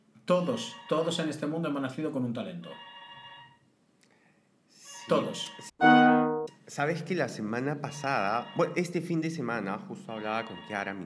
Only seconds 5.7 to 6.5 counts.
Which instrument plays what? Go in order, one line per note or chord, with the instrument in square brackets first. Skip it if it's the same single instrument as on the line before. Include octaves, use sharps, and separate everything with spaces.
[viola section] D#3 B3 F#5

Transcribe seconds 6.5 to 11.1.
Sabes que la semana pasada, bueno, este fin de semana, justo hablaba con Kiara, mi